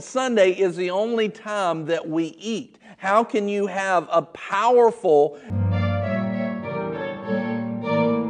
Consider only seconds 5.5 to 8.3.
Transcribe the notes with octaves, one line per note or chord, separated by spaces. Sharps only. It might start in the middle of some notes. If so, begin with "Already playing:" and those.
Already playing: G2 F3 A#3
D5 F5
A#2 G3 A#3 C#5 E5
C#5 E5
E2 D3 G3 A#4 D5
A4 C#5
A#2 G3 A#3 A4 C#5
A2 E3 A#3 A#4 D5